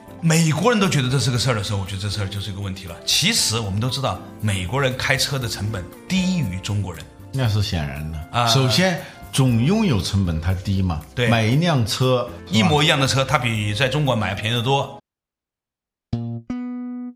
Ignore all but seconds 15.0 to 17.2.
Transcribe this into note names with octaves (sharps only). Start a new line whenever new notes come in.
A#2
B3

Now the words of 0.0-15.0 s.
美国人都觉得这是个事儿的时候，我觉得这事儿就是一个问题了。其实我们都知道，美国人开车的成本低于中国人，那是显然的啊。首先，总拥有成本它低嘛，对，买一辆车一模一样的车，它比在中国买便宜得多。